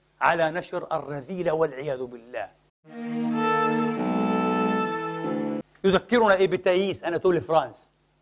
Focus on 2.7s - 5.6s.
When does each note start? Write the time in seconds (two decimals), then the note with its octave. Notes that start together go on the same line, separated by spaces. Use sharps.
2.83 D#3 A#3
3.35 A4
3.97 B1 G#3 A4
4.74 E3
5.24 D2